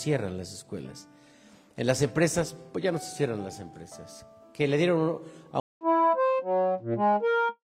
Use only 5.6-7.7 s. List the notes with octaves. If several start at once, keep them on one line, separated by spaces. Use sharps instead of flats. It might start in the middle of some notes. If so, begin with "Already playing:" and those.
E4
C5
F#3
A#2
G#3
A#4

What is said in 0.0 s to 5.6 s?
cierran las escuelas. En las empresas, pues ya no se cierran las empresas. Que le dieron a